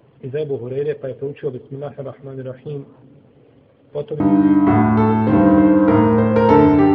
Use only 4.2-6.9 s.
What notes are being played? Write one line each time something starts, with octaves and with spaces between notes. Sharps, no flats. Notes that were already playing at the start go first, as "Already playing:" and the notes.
Already playing: G2 D3 D#4
A2 F#4
A4
G2 D#3 C5
C5
A2 A#4
C5
A#4
F#2 D3 A4
G4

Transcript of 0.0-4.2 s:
iz Ebu Hurere, pa je proučio Bismillahirrahmanirrahim, potom